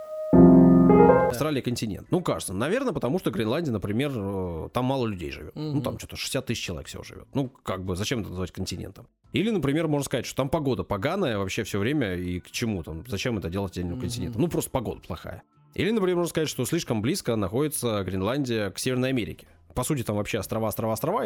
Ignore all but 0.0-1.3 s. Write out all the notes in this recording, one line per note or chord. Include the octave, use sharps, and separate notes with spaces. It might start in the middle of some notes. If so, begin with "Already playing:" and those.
Already playing: D#5
C2 C3 F3
G#4
A#4
C5